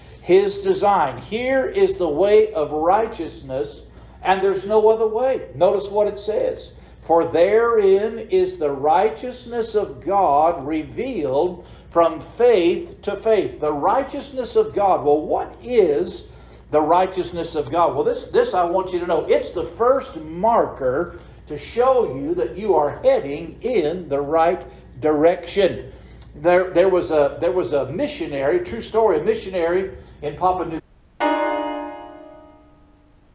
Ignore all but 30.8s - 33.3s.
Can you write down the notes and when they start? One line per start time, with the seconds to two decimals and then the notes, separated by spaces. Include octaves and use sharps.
31.20 D4 D#4 F4 G#4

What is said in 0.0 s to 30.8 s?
his design. Here is the way of righteousness, and there's no other way. Notice what it says. For therein is the righteousness of God revealed from faith to faith. The righteousness of God. Well, what is the righteousness of God? Well, this, this I want you to know. It's the first marker to show you that you are heading in the right direction. There, there, was a, there was a missionary, true story, a missionary in Papua New